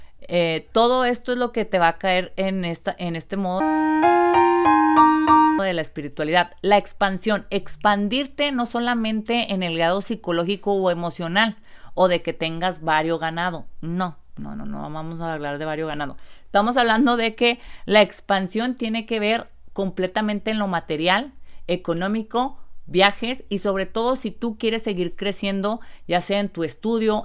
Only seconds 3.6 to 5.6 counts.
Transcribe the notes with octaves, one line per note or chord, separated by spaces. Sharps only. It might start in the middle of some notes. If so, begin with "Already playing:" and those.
Already playing: D#4 D#5 G5
F4 F5 G#5
F4 G5 A#5
D#4 G#5 C6
A#5 D6
D#4 A#5 D6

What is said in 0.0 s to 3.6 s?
Eh, todo esto es lo que te va a caer en, esta, en este modo